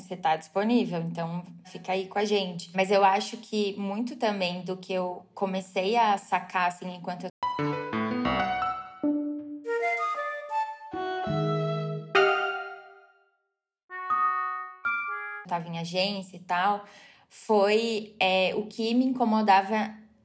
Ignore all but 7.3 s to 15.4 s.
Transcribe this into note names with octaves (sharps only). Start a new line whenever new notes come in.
B5
D3
B4
A2
B3
C2
F#5
E6
D4
A#4
F5
D#6
D5
A5
E4 F#4
D#3 G#3 E5
G4 D#5 F5 F#5 F6
F#4
D#6
D6 F6
G#4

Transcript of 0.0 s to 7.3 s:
Você tá disponível, então fica aí com a gente. Mas eu acho que muito também do que eu comecei a sacar assim enquanto eu